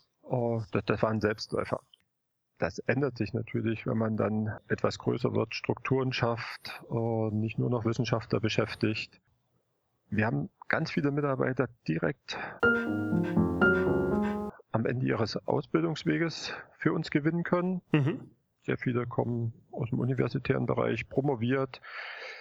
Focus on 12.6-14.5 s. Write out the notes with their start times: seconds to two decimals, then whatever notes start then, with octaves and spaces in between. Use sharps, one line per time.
12.63 A#3 F6
12.87 G#2
13.12 F3
13.37 F2
13.61 F#3 F6
13.86 C#2
14.11 G#3